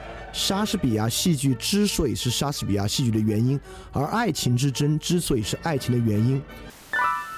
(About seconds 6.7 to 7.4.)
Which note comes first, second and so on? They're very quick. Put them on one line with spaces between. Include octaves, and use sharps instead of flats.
A6 F#6 B5 D6 E6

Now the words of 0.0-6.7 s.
莎士比亚戏剧之所以是莎士比亚戏剧的原因，而爱情之争之所以是爱情的原因，